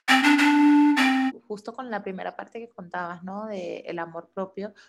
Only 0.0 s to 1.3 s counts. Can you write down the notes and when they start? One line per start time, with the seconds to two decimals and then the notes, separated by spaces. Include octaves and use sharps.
0.09 C4
0.23 D4
0.38 D4
0.97 C4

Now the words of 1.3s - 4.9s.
justo con la primera parte que contabas, ¿no? De el amor propio,